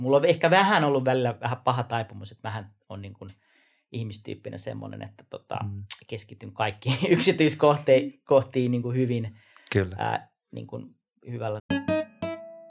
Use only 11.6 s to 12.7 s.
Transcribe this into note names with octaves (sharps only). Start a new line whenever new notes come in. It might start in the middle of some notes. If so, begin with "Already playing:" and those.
C#4
D#4
E4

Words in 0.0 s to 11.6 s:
mulla on ehkä vähän ollut välillä vähän paha taipumus, että vähän on niin kuin ihmistyyppinen semmoinen, että tota, mm. keskityn kaikkiin yksityiskohtiin niin kuin hyvin Kyllä. Ää, niin kuin hyvällä